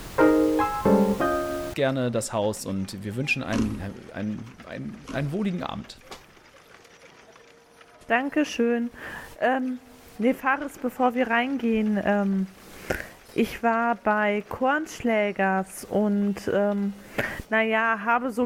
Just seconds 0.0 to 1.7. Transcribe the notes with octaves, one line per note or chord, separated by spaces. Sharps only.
D#4 G#4 A#4 C5
G#5 C6 E6
G3 G#3 C#4 A4 C5
C#4 F4 D#5 G6